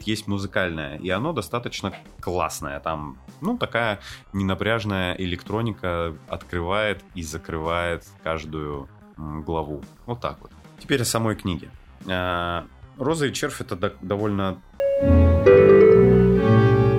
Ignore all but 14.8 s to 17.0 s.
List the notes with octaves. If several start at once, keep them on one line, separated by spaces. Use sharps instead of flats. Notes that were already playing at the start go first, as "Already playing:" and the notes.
Already playing: C#5
E2 B2 A3 C#4
G1 G2 E3 G4 B4
A4
G4
A4
B1 A2 F#3 B3 A4
B1 A2 G3 C#4 G4